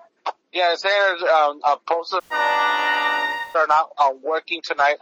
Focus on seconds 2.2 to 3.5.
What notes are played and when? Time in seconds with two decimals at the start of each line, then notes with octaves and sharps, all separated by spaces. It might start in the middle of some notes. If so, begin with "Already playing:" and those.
2.32 C#2 B2 D4 A#5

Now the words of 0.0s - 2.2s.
Yeah, saying um, uh, posters